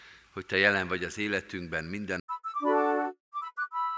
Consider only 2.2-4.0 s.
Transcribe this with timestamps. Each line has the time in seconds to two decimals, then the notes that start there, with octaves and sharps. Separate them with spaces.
2.29 B5 E6
2.45 E6
2.54 D6
2.61 D4 F#4 A4 B5
2.74 A5 D6
3.33 D6
3.41 B5 E6
3.57 D6 F#6
3.73 B5 E6